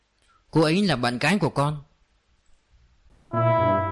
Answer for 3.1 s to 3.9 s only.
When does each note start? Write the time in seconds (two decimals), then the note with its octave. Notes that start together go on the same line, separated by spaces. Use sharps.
3.33 A#2 E4
3.59 G2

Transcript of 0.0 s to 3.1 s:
Cô ấy là bạn gái của con.